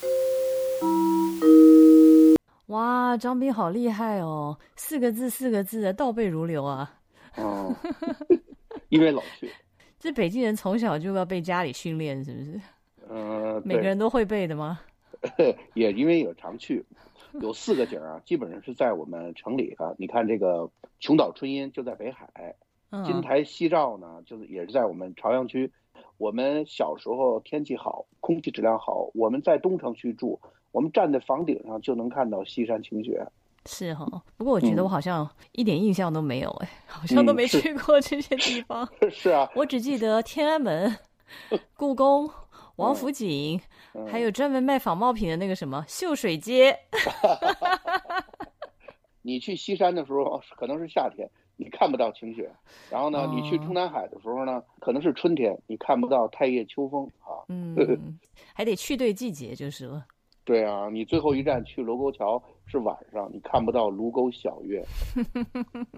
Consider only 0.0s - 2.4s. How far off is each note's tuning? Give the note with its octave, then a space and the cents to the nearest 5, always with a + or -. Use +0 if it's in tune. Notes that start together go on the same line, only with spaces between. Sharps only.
F#4 +0 C5 +0
F#3 +30 E4 +0 A#5 +45
D#4 +30 A#4 +20